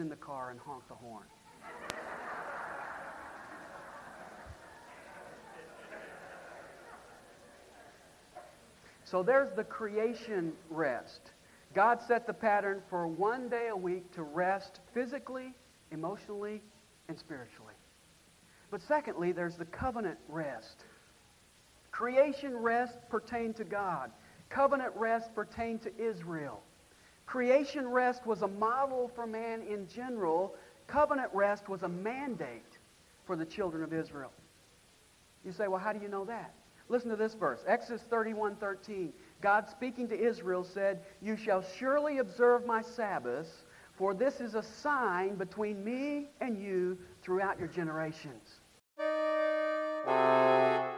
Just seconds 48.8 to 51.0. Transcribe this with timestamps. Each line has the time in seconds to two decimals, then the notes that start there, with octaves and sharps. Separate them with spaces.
48.98 D#4 D5
50.07 C3 F#4 G#4 A4